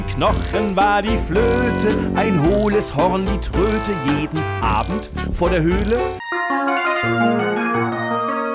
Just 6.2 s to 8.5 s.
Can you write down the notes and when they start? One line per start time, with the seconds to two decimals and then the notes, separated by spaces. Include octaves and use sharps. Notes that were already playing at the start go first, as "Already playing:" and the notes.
Already playing: A#5
6.32 F4
6.50 C#4
6.67 F4 F#5
6.76 F5
6.85 F4 D#5
6.96 F5
7.03 A#2
7.20 G#3
7.39 F3 F#5
7.56 A#3 G#5
7.74 A#2 F#5
7.92 A#2 D#5
8.11 A#3
8.28 C#4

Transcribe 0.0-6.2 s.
Knochen war die Flöte, ein hohles Horn die Tröte. Jeden Abend vor der Höhle